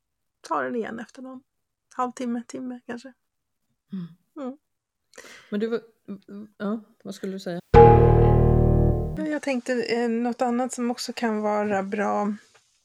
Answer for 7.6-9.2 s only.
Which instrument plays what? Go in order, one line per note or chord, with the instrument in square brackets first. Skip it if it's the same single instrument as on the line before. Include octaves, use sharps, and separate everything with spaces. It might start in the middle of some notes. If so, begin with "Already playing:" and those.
[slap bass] D#1 A#2 [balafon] A#4 G#5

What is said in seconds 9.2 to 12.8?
Ja, jag tänkte eh, något annat som också kan vara bra, eh,